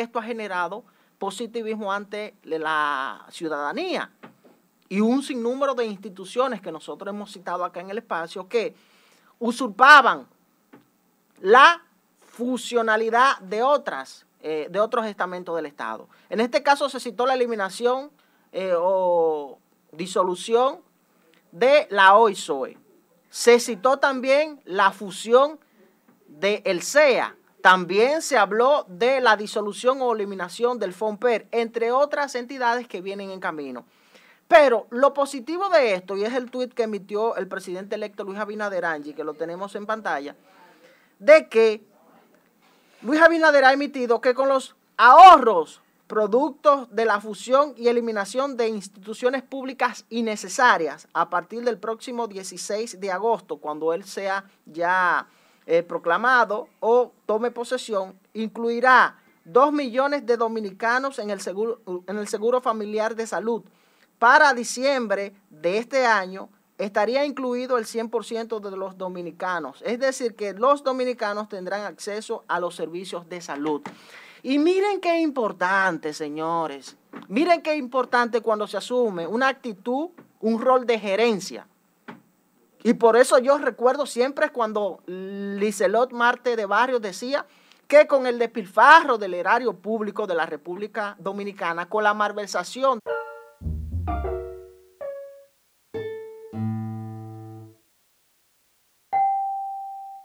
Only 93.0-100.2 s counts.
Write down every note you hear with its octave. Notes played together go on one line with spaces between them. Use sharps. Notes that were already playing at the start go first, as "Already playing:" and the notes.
A#4 D5 A5 F6
A1 D#2
F2
C#2 D#4 F5 D6
F#4 A#4 E5
C#5
A4
A2
G5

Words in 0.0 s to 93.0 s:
esto ha generado positivismo ante la ciudadanía y un sinnúmero de instituciones que nosotros hemos citado acá en el espacio que usurpaban la funcionalidad de otras, eh, de otros estamentos del Estado. En este caso se citó la eliminación eh, o disolución de la OISOE. Se citó también la fusión de el CEA. También se habló de la disolución o eliminación del FOMPER, entre otras entidades que vienen en camino. Pero lo positivo de esto, y es el tuit que emitió el presidente electo Luis Abinader Angi, que lo tenemos en pantalla, de que Luis Abinader ha emitido que con los ahorros productos de la fusión y eliminación de instituciones públicas innecesarias a partir del próximo 16 de agosto, cuando él sea ya eh, proclamado o tome posesión, incluirá 2 millones de dominicanos en el seguro, en el seguro familiar de salud, para diciembre de este año estaría incluido el 100% de los dominicanos. Es decir, que los dominicanos tendrán acceso a los servicios de salud. Y miren qué importante, señores. Miren qué importante cuando se asume una actitud, un rol de gerencia. Y por eso yo recuerdo siempre cuando Licelot Marte de Barrio decía que con el despilfarro del erario público de la República Dominicana, con la malversación